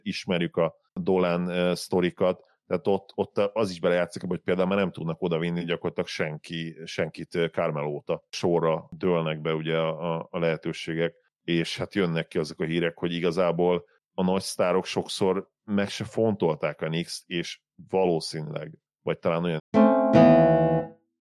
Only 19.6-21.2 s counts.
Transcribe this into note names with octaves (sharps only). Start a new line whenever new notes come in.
A3 C4 C#4
D#2 E3 B3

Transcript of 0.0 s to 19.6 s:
ismerjük a Dolan sztorikat, tehát ott, ott az is belejátszik, hogy például már nem tudnak odavinni gyakorlatilag senki, senkit Carmelo óta. Sorra dőlnek be ugye a, a lehetőségek és hát jönnek ki azok a hírek, hogy igazából a nagy sztárok sokszor meg se fontolták a Nix, és valószínűleg vagy talán olyan,